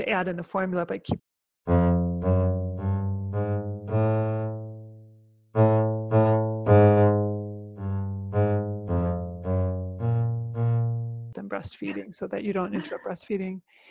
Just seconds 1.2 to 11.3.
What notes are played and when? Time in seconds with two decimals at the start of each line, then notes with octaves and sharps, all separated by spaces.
1.67 F2
2.22 F#2
2.78 G2
3.33 G#2
3.89 A2
5.56 A2
6.11 A2
6.66 G#2
7.77 G2
8.33 G#2
8.88 F2
9.44 F#2
10.00 A#2
10.55 A#2